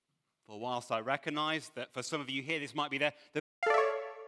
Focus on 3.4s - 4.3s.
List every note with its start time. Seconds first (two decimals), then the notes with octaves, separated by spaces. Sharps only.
3.63 F5
3.66 A4
3.70 D5
3.74 E5
3.78 C#5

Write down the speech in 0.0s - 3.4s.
For whilst I recognize that for some of you here, this might be the, the